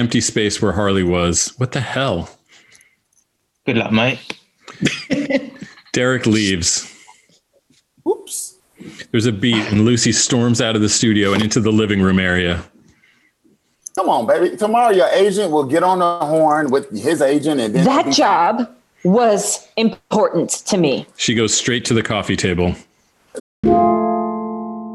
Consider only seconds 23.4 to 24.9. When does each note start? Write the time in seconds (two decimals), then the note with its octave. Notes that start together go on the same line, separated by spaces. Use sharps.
23.64 A3 F4 G#4